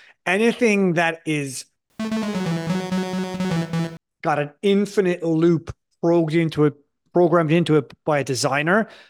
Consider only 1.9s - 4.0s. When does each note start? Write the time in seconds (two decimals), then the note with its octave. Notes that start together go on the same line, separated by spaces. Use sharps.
2.00 A3
2.11 A3
2.23 G#3
2.35 F#3
2.46 E3
2.70 F#3
2.92 F#3
3.39 F#3
3.51 E3
3.74 E3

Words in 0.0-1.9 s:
anything that is